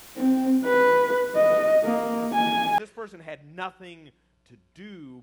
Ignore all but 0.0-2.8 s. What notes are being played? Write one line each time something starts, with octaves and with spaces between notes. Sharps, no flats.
C4
B4
D#5
A#3
G#5